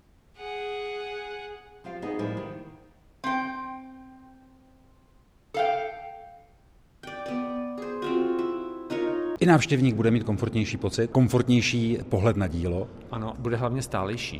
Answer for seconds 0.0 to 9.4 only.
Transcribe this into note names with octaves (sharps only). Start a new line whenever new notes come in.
G#4 F#5
F3 F4 G4 F5
B3 D#4 F#4 G#4 B4 D#5
A2 F3 G3 A#3 E4 F5
D#3
C4 G5
A4 F5 G5
D5 G5
B3 D5
G#4 C5
C4 F4 F#4
E4
D#4 F4 A#4 C#5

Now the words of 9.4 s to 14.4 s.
I návštěvník bude mít komfortnější pocit, komfortnější pohled na dílo. Ano, bude hlavně stálejší.